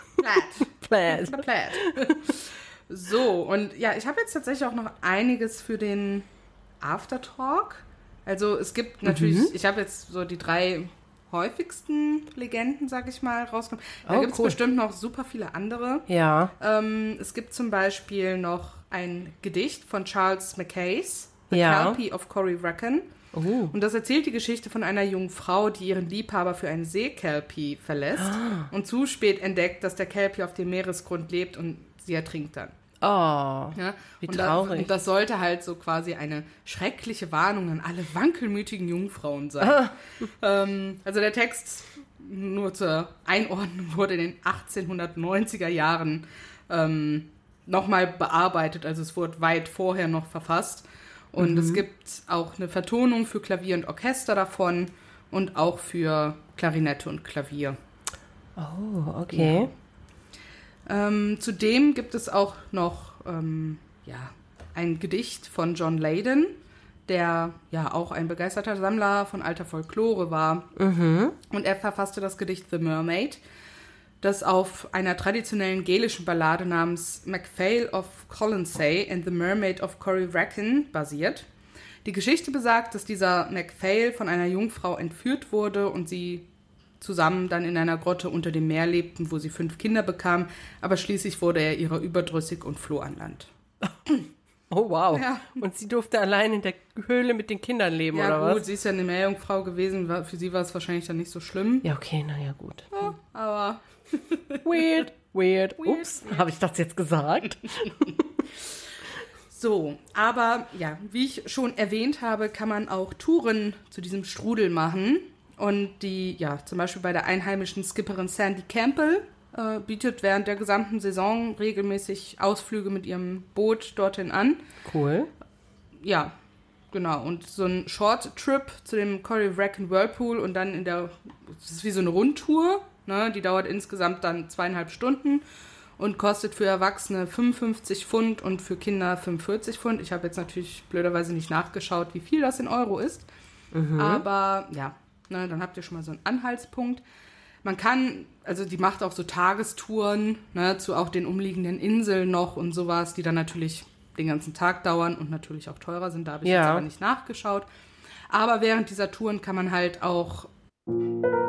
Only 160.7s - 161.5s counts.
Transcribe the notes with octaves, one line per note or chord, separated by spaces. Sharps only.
A#2 F3
B4
A#4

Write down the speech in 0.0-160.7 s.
Plaid. Plaid. Plaid. So, und ja, ich habe jetzt tatsächlich auch noch einiges für den Aftertalk. Also es gibt natürlich, mhm. ich habe jetzt so die drei häufigsten Legenden, sag ich mal, rausgenommen. Da oh, gibt es cool. bestimmt noch super viele andere. Ja. Ähm, es gibt zum Beispiel noch ein Gedicht von Charles Mackays, The ja. Calpy of Cory Wrecken. Uh. Und das erzählt die Geschichte von einer jungen Frau, die ihren Liebhaber für einen Seekelpie verlässt ah. und zu spät entdeckt, dass der Kelpie auf dem Meeresgrund lebt und sie ertrinkt dann. Oh, ja? wie und traurig. Das, und das sollte halt so quasi eine schreckliche Warnung an alle wankelmütigen Jungfrauen sein. ähm, also der Text, nur zur Einordnung, wurde in den 1890er Jahren ähm, nochmal bearbeitet. Also es wurde weit vorher noch verfasst. Und es gibt auch eine Vertonung für Klavier und Orchester davon und auch für Klarinette und Klavier. Oh, okay. Ähm, zudem gibt es auch noch ähm, ja, ein Gedicht von John Leyden, der ja auch ein begeisterter Sammler von alter Folklore war. Und er verfasste das Gedicht The Mermaid, das auf einer traditionellen gelischen Ballade namens MacPhail of Colonsay and the Mermaid of Corryvreckan basiert. Die Geschichte besagt, dass dieser MacPhail von einer Jungfrau entführt wurde und sie zusammen dann in einer Grotte unter dem Meer lebten, wo sie fünf Kinder bekam, aber schließlich wurde er ihrer überdrüssig und floh an Land. Oh, wow. Ja. Und sie durfte allein in der Höhle mit den Kindern leben, Ja oder gut, was? sie ist ja eine Meerjungfrau gewesen, für sie war es wahrscheinlich dann nicht so schlimm. Ja, okay, naja, gut. Aber Weird, weird. Ups, habe ich das jetzt gesagt? so, aber ja, wie ich schon erwähnt habe, kann man auch Touren zu diesem Strudel machen. Und die, ja, zum Beispiel bei der einheimischen Skipperin Sandy Campbell äh, bietet während der gesamten Saison regelmäßig Ausflüge mit ihrem Boot dorthin an. Cool. Ja, genau. Und so ein Short Trip zu dem Corey Wrecken Whirlpool und dann in der, das ist wie so eine Rundtour, ne? Die dauert insgesamt dann zweieinhalb Stunden und kostet für Erwachsene 55 Pfund und für Kinder 45 Pfund. Ich habe jetzt natürlich blöderweise nicht nachgeschaut, wie viel das in Euro ist. Aber ja, ne, dann habt ihr schon mal so einen Anhaltspunkt. Man kann, also die macht auch so Tagestouren ne, zu auch den umliegenden Inseln noch und sowas, die dann natürlich den ganzen Tag dauern und natürlich auch teurer sind. Da habe ich Ja. jetzt aber nicht nachgeschaut. Aber während dieser Touren kann man halt auch